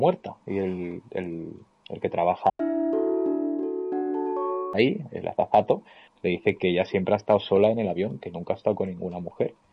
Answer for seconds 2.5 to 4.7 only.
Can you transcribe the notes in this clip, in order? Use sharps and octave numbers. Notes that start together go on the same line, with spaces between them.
D4 E4 E5
F#4 A4
D4
F#4 A4
D4 F#4 F#5
A4 A5
F#4 A4
C#5 C#6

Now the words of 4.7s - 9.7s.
ahí, el azafato, le dice que ella siempre ha estado sola en el avión, que nunca ha estado con ninguna mujer.